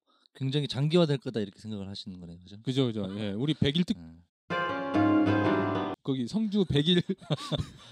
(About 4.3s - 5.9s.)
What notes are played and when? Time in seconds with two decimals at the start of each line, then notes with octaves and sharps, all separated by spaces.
4.50 F4 G#4 C5 D5
4.69 C#4
4.94 G#2 F4 F5
5.26 G#2 B3 G#4 C5
5.44 E3 F#3 G3 D4
5.75 B3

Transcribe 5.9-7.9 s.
거기 성주 100일